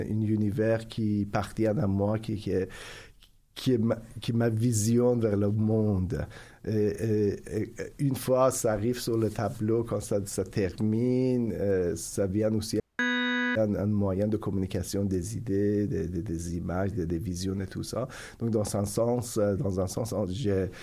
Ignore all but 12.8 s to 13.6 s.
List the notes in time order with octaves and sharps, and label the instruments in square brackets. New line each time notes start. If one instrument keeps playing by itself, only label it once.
[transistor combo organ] B3 [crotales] G#6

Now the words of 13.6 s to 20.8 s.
un, un moyen de communication des idées, des, des, des images, des, des visions et tout ça. Donc dans un sens, euh, dans un sens, je,